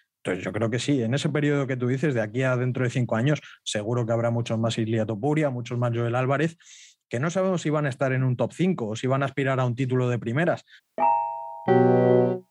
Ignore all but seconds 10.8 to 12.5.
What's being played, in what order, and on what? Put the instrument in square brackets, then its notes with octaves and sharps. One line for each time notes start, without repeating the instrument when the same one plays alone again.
[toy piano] E5 G#5 A#5
[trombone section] B2 [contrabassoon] F#3 [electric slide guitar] G4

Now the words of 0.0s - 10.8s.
Entonces yo creo que sí, en ese periodo que tú dices, de aquí a dentro de cinco años, seguro que habrá muchos más Islia Topuria, muchos más Joel Álvarez, que no sabemos si van a estar en un top 5 o si van a aspirar a un título de primeras,